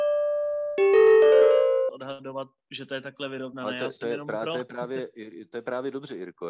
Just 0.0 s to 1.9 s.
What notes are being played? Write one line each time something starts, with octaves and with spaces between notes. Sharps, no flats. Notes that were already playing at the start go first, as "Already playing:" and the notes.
Already playing: D5
G4
A4
A4
D5
C5
A#4
C5